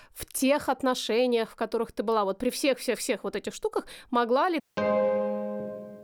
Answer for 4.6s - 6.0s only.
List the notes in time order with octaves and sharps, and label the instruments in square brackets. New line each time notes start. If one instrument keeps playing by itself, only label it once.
[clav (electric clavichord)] G#3 C5